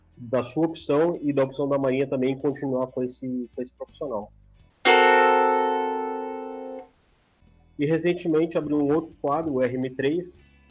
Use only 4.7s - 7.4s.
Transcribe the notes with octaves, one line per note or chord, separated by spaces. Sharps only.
C4 F#4 A4 A#4